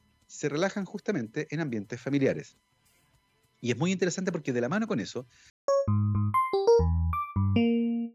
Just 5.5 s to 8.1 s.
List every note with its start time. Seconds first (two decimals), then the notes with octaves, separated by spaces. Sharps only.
5.68 C#5
5.88 G#2
6.15 G#2
6.34 C6
6.53 G4
6.67 A#4
6.79 E2
7.13 D6
7.36 G2
7.56 A#3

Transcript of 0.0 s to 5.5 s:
se relajan justamente en ambientes familiares. Y es muy interesante porque de la mano con eso,